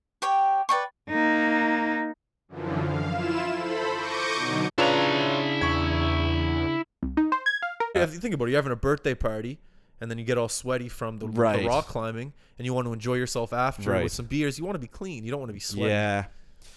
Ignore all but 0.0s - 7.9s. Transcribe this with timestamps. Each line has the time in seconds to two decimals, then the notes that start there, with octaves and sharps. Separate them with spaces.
0.22 G4 C#5 G5
0.69 B4 D5 G5 C#6
1.10 A#3 D#4
2.48 F#2 D3 E3 F3
2.79 F5
3.10 E4 F4 E7
3.53 A4 C5 B5
3.93 C#6 D6 G6 A#6 C#7 D#7
4.35 B2 D3 F#3 D#4
4.78 C#3 D4 E4 F4 B4 C#5 A#5
5.61 E2 C#6 G#6
7.03 C2
7.17 D#4
7.32 C5
7.46 G#6
7.62 F5
7.80 A#4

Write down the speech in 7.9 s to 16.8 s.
you, if you think about it, you're having a birthday party, and then you get all sweaty from the, the rock climbing, and you want to enjoy yourself after Right. with some beers. You want to be clean. You don't want to be sweaty. Yeah.